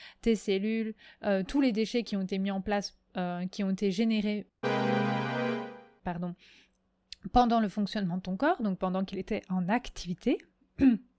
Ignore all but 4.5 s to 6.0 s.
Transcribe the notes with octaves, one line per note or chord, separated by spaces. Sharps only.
C3 G#3 A#3 B4 G5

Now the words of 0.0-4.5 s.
tes cellules, euh, tous les déchets qui ont été mis en place, euh, qui ont été générés,